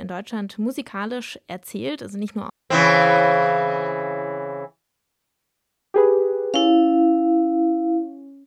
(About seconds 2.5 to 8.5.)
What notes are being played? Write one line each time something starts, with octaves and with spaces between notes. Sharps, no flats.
C#3 E3 C4
G4 G#4 B4
C#4 E4 F5